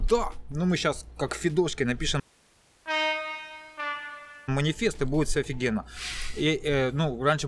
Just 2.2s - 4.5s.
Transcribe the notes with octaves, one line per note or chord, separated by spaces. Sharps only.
D#4
D4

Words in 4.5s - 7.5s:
манифест, и будет все офигенно. И, э, ну, раньше